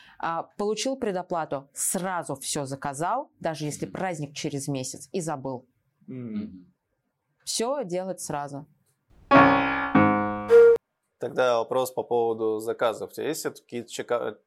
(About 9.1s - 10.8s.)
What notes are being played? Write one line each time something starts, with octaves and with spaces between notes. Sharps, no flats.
C2 C#4
G#2
A#4